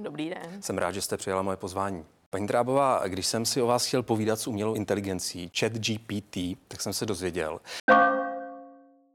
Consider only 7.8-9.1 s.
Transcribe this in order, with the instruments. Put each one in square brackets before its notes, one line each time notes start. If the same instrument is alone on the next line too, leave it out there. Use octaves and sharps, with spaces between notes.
[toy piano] C#4 C5 F5 C#6 D6